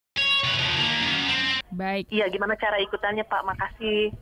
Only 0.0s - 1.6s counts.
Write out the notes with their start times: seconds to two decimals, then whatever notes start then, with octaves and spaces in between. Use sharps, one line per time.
0.18 C#5
0.44 C3 B4
0.59 D#2 F3
0.77 D#3 A#3
1.02 F#2
1.28 C4